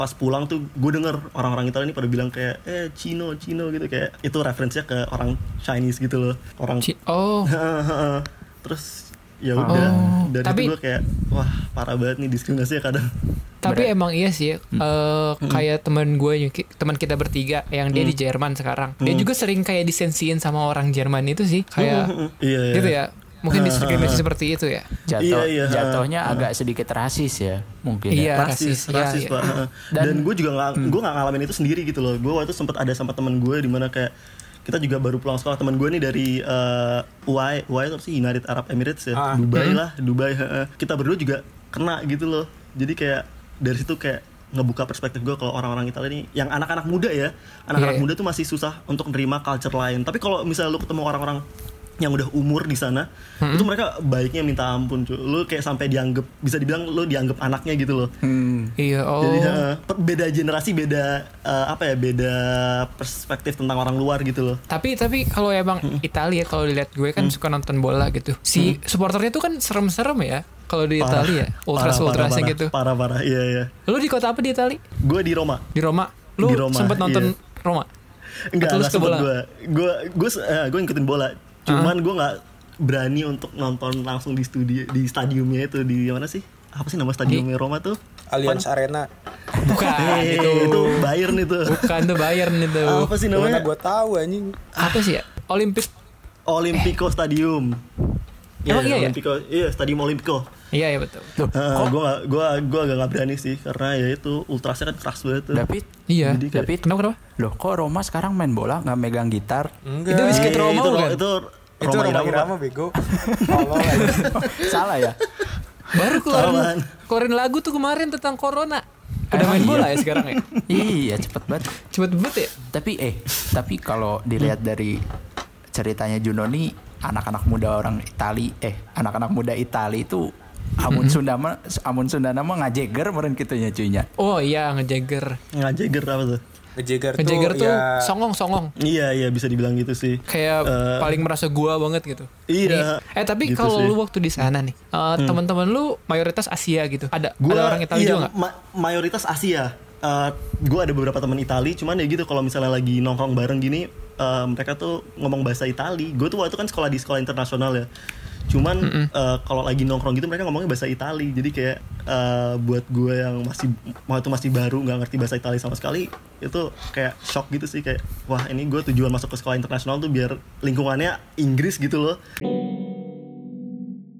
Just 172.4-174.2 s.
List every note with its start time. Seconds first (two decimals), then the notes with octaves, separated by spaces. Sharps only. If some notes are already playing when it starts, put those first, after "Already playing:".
172.41 D3 F#3 G3 A#3 B3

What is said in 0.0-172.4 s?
pas pulang tuh gue denger orang-orang Italia ini pada bilang kayak Eh Cino, Cino gitu kayak Itu referensinya ke orang Chinese gitu loh Orang Ci- Oh, Terus ya udah Oh, dari tapi- itu gue kayak wah parah banget nih diskriminasinya kadang tapi emang iya sih, eh, Hmm. kayak teman gue, teman kita bertiga yang dia di Jerman sekarang, dia Hmm. juga sering kayak disensiin sama orang Jerman itu sih, kayak iya iya gitu ya. Mungkin diskriminasi seperti itu ya. jatuh Iya, iya, jatuhnya ha, ha. agak sedikit rasis ya mungkin. Iya. Ya. rasis, rasis, rasis, iya, pak. iya. Heeh. Dan- Dan, gue juga nggak, gue nggak ngalamin itu sendiri gitu loh. Gue waktu itu sempat ada sama teman gue di mana kayak kita juga baru pulang sekolah. Teman gue nih dari eh, UAE, UAE itu apa sih United Arab Emirates ya, Ah. Dubai lah, Dubai. heeh. Kita berdua juga kena gitu loh. Jadi kayak dari situ kayak ngebuka perspektif gue kalau orang-orang Italia ini yang anak-anak muda ya anak-anak Iya, iya. muda tuh masih susah untuk nerima culture lain tapi kalau misalnya lu ketemu orang-orang yang udah umur di sana itu mereka baiknya minta ampun cuy lu kayak sampai dianggap bisa dibilang lu dianggap anaknya gitu loh Hmm. Iya, oh. jadi per- beda generasi, beda eh, apa ya, beda perspektif tentang orang luar gitu loh. Tapi tapi kalau emang Italia kalau dilihat gue Hmm. kan suka nonton bola gitu. Si supporternya tuh kan serem-serem ya kalau di Italia, ultras ultrasnya gitu. Parah parah, iya iya. Lu di kota apa di Italia? Gue di Roma. Di Roma. Lu Di Roma, sempet nonton iya. Roma? Enggak, Atau lu bola? gue. Gue gue eh, gue ngikutin bola. Cuman gue nggak berani untuk nonton langsung di studio di stadiumnya itu di mana sih? Apa sih nama stadiumnya Roma tuh? Allianz Arena. Bukan Eh, itu. itu Bayern itu. Bukan tuh Bayern itu. Apa sih Mana namanya? gue tahu anjing. Apa sih ya? Olimpik. Olimpico Stadium. Emang iya ya? Olimpico, iya Stadium Olimpico. Iya ya betul. Loh, kok gue gak, gua, gua agak gak berani sih karena ya itu ultrasnya kan keras banget tuh. David? Iya. Jadi kayak- David? Kenapa kenapa? Loh kok Roma sekarang main bola nggak megang gitar? Enggak. Itu biskuit Eh, Roma itu, bukan? Itu, Itu Roma Irama, Irama bego. Salah ya? Baru keluarin, keluarin lagu tuh kemarin tentang corona. Udah main iya? bola ya sekarang ya? iya cepet banget. Cepet banget ya? Tapi eh, tapi kalau dilihat dari ceritanya Juno nih anak-anak muda orang Itali, eh anak-anak muda Itali itu amun Sunda mah amun Sunda nama ngajeger meureun kitu nya cuy nya. Oh iya ngejagger. Ngajeger apa tuh? Ngejeger tuh, Ngejagger tuh ya, songong-songong. Iya, iya bisa dibilang gitu sih. Kayak Eh, paling merasa gua banget gitu. Iya. Nih, eh tapi Gitu kalau. Hmm. lu waktu di sana nih, eh, teman-teman lu mayoritas Asia gitu. Ada Gua, ada orang Italia iya, juga nggak? ma- mayoritas Asia. Eh gue ada beberapa teman Itali, cuman ya gitu kalau misalnya lagi nongkrong bareng gini, eh, mereka tuh ngomong bahasa Itali. Gue tuh waktu itu kan sekolah di sekolah internasional ya. Cuman eh, kalau lagi nongkrong gitu mereka ngomongnya bahasa Itali. Jadi kayak eh, buat gue yang masih waktu masih baru nggak ngerti bahasa Itali sama sekali, itu kayak shock gitu sih kayak wah ini gue tujuan masuk ke sekolah internasional tuh biar lingkungannya Inggris gitu loh.